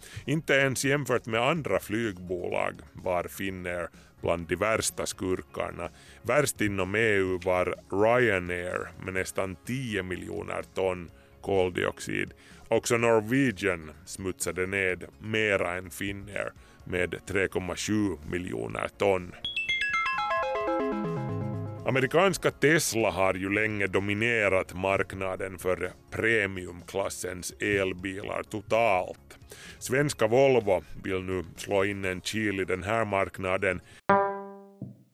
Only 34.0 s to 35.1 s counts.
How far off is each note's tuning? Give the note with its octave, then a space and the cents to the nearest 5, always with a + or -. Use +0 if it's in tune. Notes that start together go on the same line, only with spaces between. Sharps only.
G3 +15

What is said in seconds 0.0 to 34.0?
Inte ens jämfört med andra flygbolag var Finnair bland de värsta skurkarna. Värst inom EU var Ryanair med nästan 10 miljoner ton koldioxid. Också Norwegian smutsade ned mera än Finnair med 3,7 miljoner ton. Amerikanska Tesla har ju länge dominerat marknaden för premiumklassens elbilar totalt. Svenska Volvo vill nu slå in en kil i den här marknaden